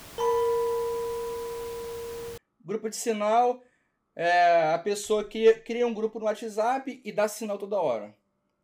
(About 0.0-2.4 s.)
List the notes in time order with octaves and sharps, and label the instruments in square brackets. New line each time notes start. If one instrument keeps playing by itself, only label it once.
[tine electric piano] A#4 A5 B5